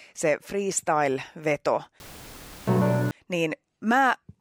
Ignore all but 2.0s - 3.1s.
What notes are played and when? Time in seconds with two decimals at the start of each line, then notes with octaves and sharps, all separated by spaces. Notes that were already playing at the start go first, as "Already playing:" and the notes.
2.67 B1 G2 F#3 A3
2.81 D4